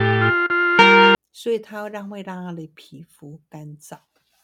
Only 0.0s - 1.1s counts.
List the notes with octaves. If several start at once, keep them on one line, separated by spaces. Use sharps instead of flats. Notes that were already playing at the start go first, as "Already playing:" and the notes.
Already playing: A2 G4
F4
F4
G3 A#4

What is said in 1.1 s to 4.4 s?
所以他让会让他的皮肤干燥，